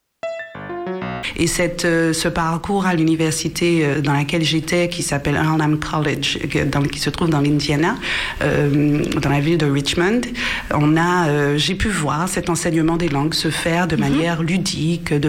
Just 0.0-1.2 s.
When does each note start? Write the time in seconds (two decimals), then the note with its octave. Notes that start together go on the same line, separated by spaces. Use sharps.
0.23 E5
0.39 A6
0.54 G1
0.69 F4
0.86 F#3
1.01 B1